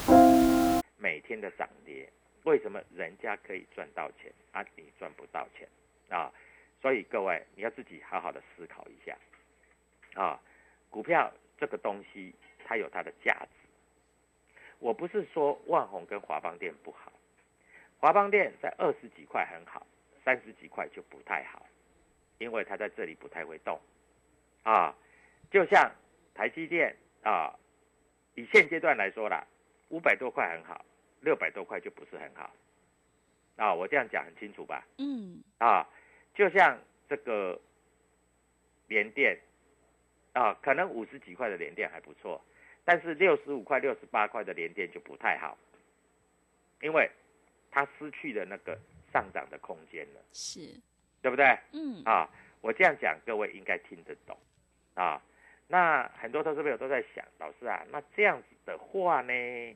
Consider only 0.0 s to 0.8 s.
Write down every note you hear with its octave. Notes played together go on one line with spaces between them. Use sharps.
C4 E4 C5 F5